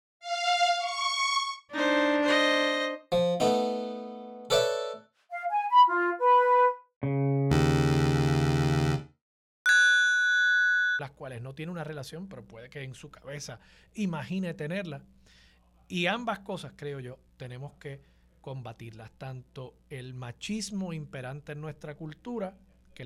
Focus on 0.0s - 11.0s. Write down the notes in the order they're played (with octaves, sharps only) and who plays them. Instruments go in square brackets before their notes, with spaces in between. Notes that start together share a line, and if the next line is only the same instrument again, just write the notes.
[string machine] F5
C#6
[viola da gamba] D4 [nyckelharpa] D#4 C5
[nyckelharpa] C5 D#5
[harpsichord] F3
A3 B3 D#4
A4 B4 C#5 D5 E5
[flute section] F5
G#5
B5
F4
B4
[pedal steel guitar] C#3
[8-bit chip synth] D#2
[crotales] F#6 G#6